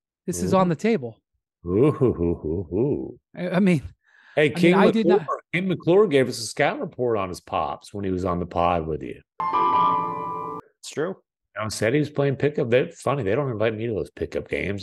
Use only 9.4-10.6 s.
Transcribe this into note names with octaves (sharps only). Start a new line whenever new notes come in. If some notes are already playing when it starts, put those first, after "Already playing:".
Already playing: A5 C6
B5 D6
B5 D6